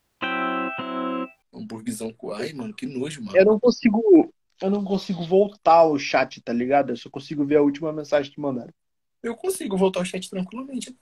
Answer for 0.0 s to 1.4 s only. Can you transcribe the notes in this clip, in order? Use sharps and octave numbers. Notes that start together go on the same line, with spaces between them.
F#3 C4 E4 E5 G5
F#3 C4 E4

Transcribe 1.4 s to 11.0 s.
Hamburguesão com. Ai, mano, que nojo, mano. Eu não consigo. Eu não consigo voltar ao chat, tá ligado? Eu só consigo ver a última mensagem que mandaram. Eu consigo voltar ao chat tranquilamente.